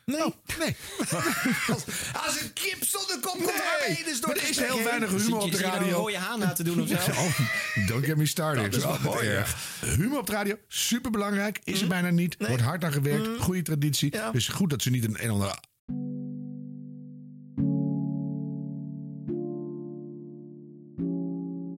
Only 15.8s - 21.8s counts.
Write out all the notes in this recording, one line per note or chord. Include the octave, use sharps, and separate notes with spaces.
D3 G3 B3
D3 F#3 A3 C#4
A3 D4 F4
F3 G#3 C#4 E4 G4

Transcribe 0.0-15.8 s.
Nee. Oh, nee. als, als een kip zonder kop komt Nee, er dus door het er is heel heen. weinig humor op de Zit je nou een radio. rode haan na te doen of zo? Oh, don't get me started. Dat is wel wat mooi, ja. erg. Humor op de radio, superbelangrijk. Is er bijna niet. Wordt hard aan gewerkt. Goede traditie. Ja. Dus goed dat ze niet een, een of andere,